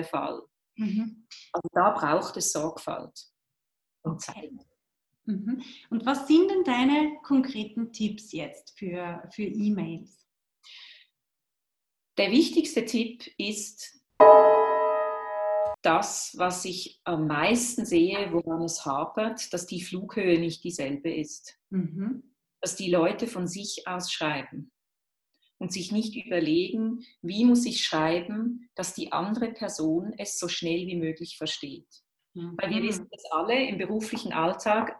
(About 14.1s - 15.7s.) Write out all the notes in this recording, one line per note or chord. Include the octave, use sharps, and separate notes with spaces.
A4 D#5 G#5 B5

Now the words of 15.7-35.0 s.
das, was ich am meisten sehe, woran es hapert, dass die Flughöhe nicht dieselbe ist. Mhm. Dass die Leute von sich aus schreiben und sich nicht überlegen, wie muss ich schreiben, dass die andere Person es so schnell wie möglich versteht. Mhm. Weil wir wissen das alle im beruflichen Alltag,